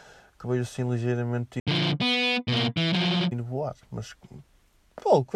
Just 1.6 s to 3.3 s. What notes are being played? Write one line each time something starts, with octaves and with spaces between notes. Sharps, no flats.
D3 F3
B3
B2 A#3
E3
F3 F#3